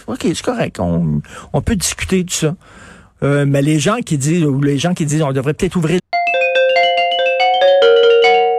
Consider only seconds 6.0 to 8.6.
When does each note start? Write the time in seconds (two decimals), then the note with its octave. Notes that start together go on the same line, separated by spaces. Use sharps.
6.13 F5
6.27 E7
6.34 C5
6.41 D#7
6.55 C5 E7
6.69 F7
6.76 F5
6.83 F#7
6.97 F5 F7
7.11 F#7
7.19 C5
7.26 E7
7.40 F#5 F#7
7.54 G7
7.61 C#5
7.68 G7
7.82 A#4 F#7
7.96 F#7
8.03 A#4
8.10 F7
8.22 F#5 F#7
8.34 F7